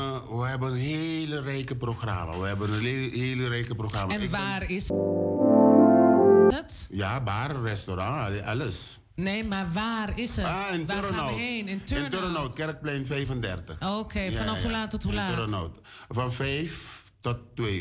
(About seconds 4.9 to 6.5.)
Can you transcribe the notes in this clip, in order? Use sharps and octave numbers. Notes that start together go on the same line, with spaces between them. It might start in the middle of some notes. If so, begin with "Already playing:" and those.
Already playing: G2 F3 B3 D4
A2 F3 A3 C4 D4
F4
G2 F3 A3 G4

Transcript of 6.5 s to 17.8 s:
het? Ja, bar, restaurant, alles. Nee, maar waar is het? Ah, in waar gaan we heen? In Turnhout. Turnhout, Kerkplein 35. Oké, vanaf hoe laat tot hoe in laat? Turnhout. Van 5 tot 2